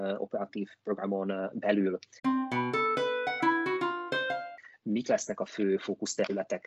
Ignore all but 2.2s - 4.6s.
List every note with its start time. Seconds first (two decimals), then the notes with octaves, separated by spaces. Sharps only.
2.24 C4
2.51 B2
2.73 A4
2.97 B4
3.27 F#5
3.42 E4
3.66 F#4
3.81 F4
4.12 C5
4.30 F5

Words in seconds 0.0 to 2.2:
operatív programon belül.